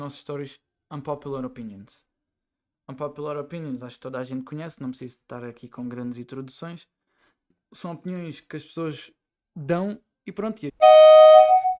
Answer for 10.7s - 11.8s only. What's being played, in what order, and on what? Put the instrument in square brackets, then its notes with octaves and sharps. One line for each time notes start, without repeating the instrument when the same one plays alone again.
[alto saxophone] D#5 [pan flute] F#5